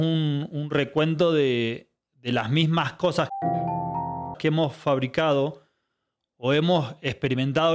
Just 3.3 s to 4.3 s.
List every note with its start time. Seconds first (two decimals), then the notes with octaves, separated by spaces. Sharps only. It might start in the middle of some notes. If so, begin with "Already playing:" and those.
Already playing: G5
3.42 F1 F2 E3 F5
3.68 A5
3.94 A#5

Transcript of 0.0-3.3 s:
un recuento de, de las mismas cosas